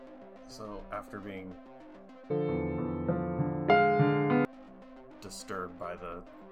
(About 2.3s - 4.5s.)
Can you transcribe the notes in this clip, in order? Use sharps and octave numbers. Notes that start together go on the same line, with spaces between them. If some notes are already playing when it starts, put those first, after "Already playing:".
Already playing: D3 F3 A4
E2
E2
F3
D3
G#3 F5
D3
B3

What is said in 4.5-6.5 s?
disturbed by the